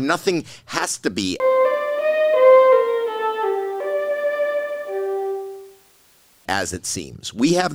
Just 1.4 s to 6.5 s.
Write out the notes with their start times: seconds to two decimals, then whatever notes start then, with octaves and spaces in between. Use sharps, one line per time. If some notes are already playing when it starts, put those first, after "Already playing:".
Already playing: C5
1.65 D5
2.01 D#5
2.36 C5
2.72 A#4
3.08 A4
3.44 G4
3.80 D5
4.87 G4